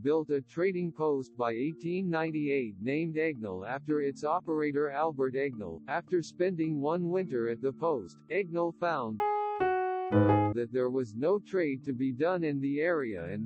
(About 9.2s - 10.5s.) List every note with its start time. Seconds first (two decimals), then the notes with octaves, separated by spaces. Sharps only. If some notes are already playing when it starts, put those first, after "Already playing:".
Already playing: G#4
9.60 F#4
10.12 G#2 B4
10.29 G#4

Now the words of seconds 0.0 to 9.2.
built a trading post by 1898 named Egnell after its operator Albert Egnell. After spending one winter at the post, Egnell found